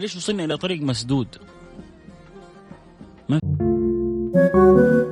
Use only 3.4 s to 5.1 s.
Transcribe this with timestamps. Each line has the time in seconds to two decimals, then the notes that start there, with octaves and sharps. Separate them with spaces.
3.43 F#2 D3
3.60 C2 A3 F4
4.34 F3 F#3 C4 C#5
4.54 D2 G3 F#4 C#6
4.75 D#3 A#3 C4 B4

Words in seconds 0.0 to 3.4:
ليش وصلنا إلى طريق مسدود؟ ما